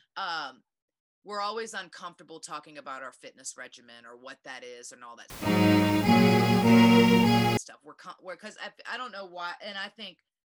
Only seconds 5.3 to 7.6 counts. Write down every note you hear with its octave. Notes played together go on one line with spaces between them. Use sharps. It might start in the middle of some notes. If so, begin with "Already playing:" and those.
G#2 F#3 D#4
A#2 F#3 G#4
A#2 F#3 A#4
A#2 F#3 G#4